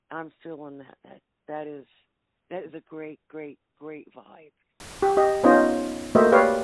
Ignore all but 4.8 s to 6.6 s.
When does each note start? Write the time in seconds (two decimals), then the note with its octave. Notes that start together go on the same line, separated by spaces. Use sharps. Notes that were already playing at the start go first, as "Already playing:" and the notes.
5.02 G4
5.17 G4 D#5
5.44 B3 C#4 D#4 F4 C5 D#5
6.15 A3 A#3 F#4 C5 D#5 E5
6.32 G4 B4 C#5 D5 F5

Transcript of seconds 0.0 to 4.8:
I'm feeling that. That that is that is a great, great, great vibe.